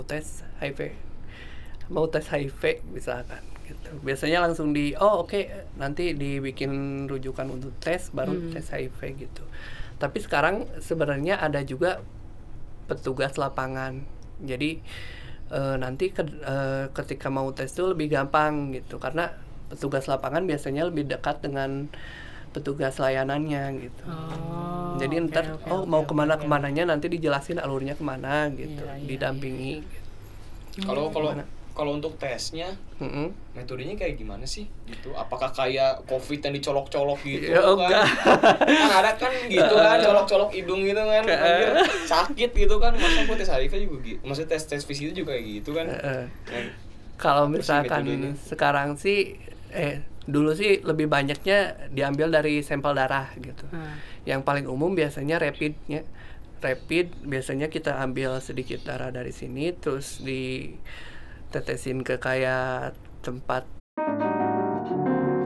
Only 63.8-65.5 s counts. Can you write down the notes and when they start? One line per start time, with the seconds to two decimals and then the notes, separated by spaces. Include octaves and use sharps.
63.97 D#4
64.07 A2 D4
64.20 D#4
64.24 G3 F#4
64.40 A2 F#4
64.57 G3
64.73 D#2
64.90 D3 F#3
65.06 D#2 C4
65.22 D3 F#3